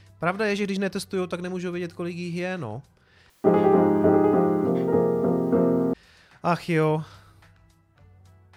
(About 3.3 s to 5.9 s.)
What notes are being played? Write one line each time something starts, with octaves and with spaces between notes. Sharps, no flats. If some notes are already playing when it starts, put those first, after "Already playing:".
G#2 F3 G#3 G4
G#4
G4
G#2 F3 G#3
G#2 F3 G#3 G4
G#4
G#4
G#2 F3 G#3 G4
C3 F3 A#3
A#4
C3 F3 A#3 G#4
C3 F3 A#3
C3 F3 A#3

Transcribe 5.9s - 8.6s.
Ach jo.